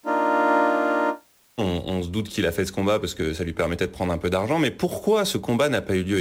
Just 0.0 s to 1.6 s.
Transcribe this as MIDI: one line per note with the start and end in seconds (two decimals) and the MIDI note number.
0.06 1.09 58
0.06 1.09 62
0.06 1.09 63
0.06 1.09 65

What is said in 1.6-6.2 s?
On, se doute qu'il a fait ce combat parce que ça lui permettait de prendre un peu d'argent. Mais pourquoi ce combat n'a pas eu lieu?